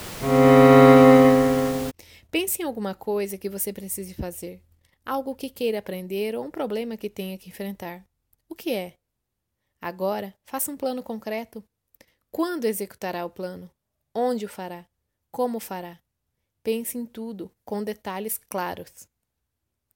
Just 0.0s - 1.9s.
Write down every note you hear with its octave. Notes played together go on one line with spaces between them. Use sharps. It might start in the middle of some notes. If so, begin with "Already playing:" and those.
C#3 C4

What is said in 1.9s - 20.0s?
Pense em alguma coisa que você precise fazer, algo que queira aprender ou um problema que tenha que enfrentar. O que é? Agora, faça um plano concreto. Quando executará o plano? Onde o fará? Como o fará? Pense em tudo, com detalhes claros.